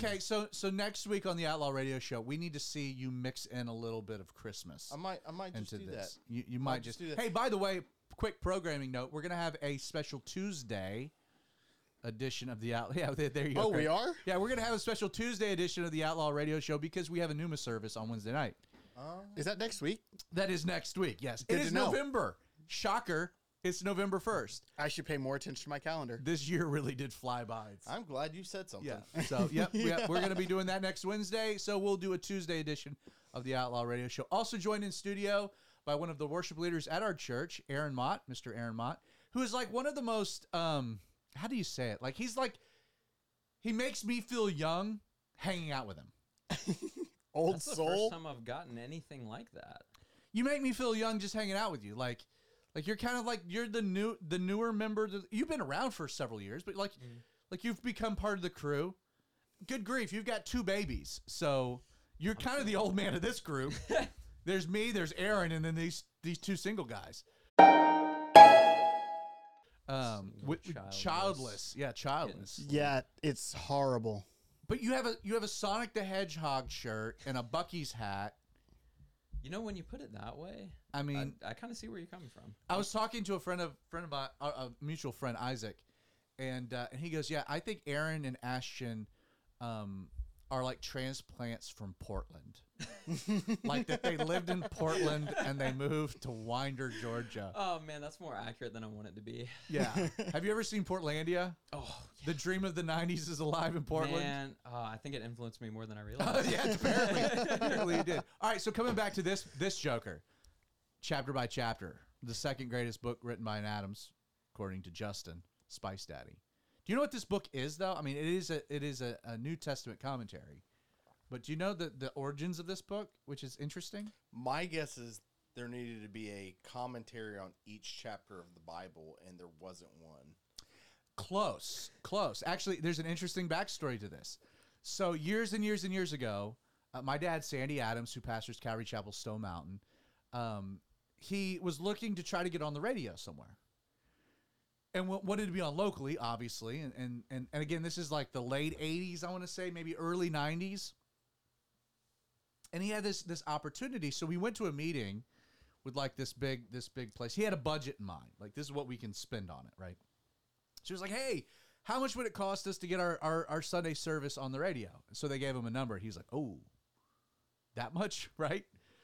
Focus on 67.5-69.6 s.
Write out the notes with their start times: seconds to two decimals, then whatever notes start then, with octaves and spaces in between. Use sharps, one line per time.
67.59 D#4 G5
68.36 E5 G#5